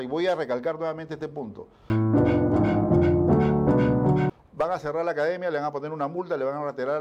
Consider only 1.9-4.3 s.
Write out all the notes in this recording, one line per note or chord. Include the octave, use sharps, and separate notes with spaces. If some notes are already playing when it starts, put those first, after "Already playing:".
Already playing: A2
F1 F2 F3 B3 D4
A1 G#2 F3
F1 F2 D3 F3
D2 D3 F#3 A3
C#2 B2 F#3 B3 D4
D3 F#3